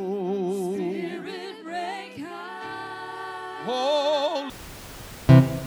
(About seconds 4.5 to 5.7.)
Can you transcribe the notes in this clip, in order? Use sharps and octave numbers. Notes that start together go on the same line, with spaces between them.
C3 E3